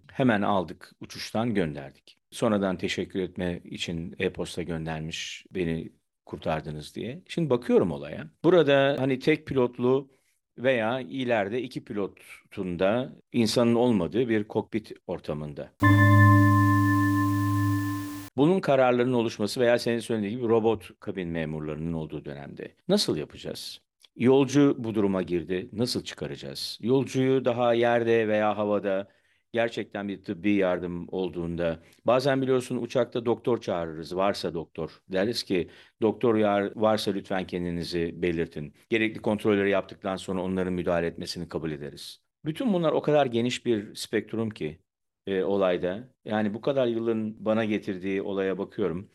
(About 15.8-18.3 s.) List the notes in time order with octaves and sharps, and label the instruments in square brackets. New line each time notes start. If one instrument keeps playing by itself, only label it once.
[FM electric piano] G#2 D4 C6 A6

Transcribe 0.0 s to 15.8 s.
Hemen aldık, uçuştan gönderdik. Sonradan teşekkür etme için e-posta göndermiş beni kurtardınız diye. Şimdi bakıyorum olaya. Burada hani tek pilotlu veya ileride iki pilotun da insanın olmadığı bir kokpit ortamında.